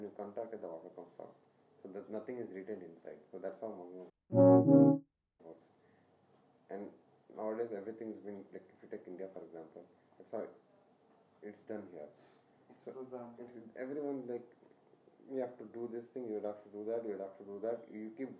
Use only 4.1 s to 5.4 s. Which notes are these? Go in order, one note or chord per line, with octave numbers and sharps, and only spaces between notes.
A#2 F#3 C#4
C3 D#3 A#3 C#4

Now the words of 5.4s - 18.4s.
works. And nowadays everything is being like if you take India for example, that's how it's done here. It's So it's everyone like you have to do this thing, you will have to do that, you will have to do that. You keep